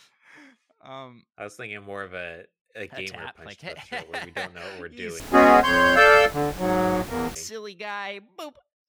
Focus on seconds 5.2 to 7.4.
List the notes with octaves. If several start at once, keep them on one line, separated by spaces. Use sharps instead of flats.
G#3 B3 C#4 F#4 G#4
F2 C#5 C6 G6
A4 D5 F5 E6 G6
D3
G#2 F#3
E2 A#3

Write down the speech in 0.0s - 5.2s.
Um, I was thinking more of a a gamer tap, punch like, to the throat where we don't know what we're you doing.